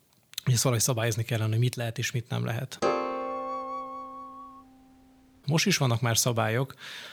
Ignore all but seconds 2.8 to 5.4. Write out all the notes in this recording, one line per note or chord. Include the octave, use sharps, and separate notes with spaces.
C4 F4 G4 A4 A#4 D5 C#6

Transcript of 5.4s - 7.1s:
Most is vannak már szabályok,